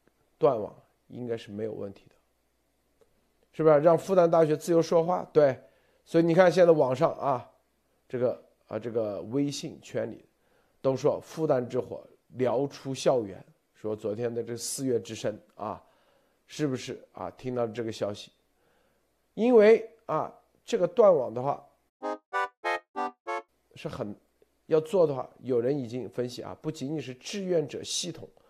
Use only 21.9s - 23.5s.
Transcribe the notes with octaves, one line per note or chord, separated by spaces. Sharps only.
C4 D#4 G#4
G4 B4 D5 F#5
F4 A4 C5 D#5 G#5
B3 D4 G4
F4 A4 C#5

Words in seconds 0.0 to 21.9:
断网应该是没有问题的，是不是？让复旦大学自由说话，对。所以你看，现在网上啊，这个啊，这个微信圈里都说复旦之火燎出校园，说昨天的这四月之声啊，是不是啊？听到这个消息，因为啊，这个断网的话